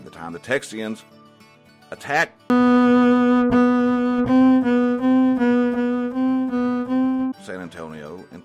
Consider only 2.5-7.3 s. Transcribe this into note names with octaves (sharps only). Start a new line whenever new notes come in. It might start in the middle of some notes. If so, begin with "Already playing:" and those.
Already playing: B3
B3
C4
B3
C4
B3
B3
C4
B3
C4